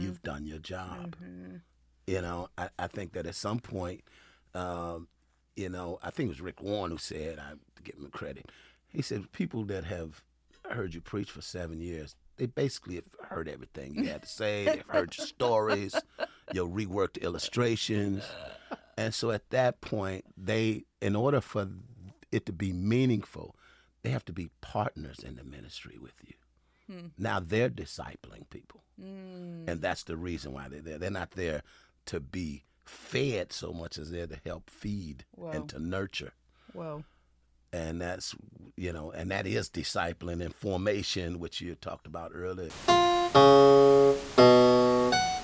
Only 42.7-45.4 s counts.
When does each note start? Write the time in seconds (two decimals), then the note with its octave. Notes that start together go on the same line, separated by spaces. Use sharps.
42.88 F4
43.35 C#3
44.38 B2
45.12 F#5